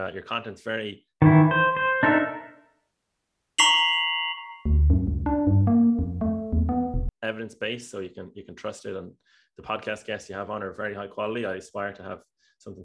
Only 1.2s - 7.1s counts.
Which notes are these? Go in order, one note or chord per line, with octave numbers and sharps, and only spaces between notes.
D#3 E3 E4
C5
C5
D4 D#4 A4 A#4 E5
A#5 C#6 B6 C7 F7 F#7
D2
F#2
C#2
D4
G2
A#3
F2
A3
E2
B3
E1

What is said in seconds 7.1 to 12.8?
evidence based, so you can you can trust it. And the podcast guests you have on are very high quality. I aspire to have something